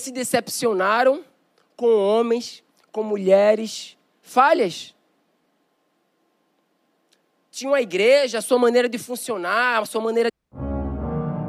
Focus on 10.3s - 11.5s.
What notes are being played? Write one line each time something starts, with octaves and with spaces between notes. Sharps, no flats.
F1 C#2 C#4
D#2 A#2 D3 D#3 F3 F#3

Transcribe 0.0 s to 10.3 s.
se decepcionaram com homens, com mulheres falhas tinham a igreja, a sua maneira de funcionar, a sua maneira